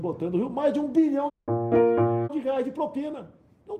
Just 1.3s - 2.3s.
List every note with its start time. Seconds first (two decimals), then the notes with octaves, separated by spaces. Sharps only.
1.48 A#2
1.72 A#3 F4 A#4
1.97 A#2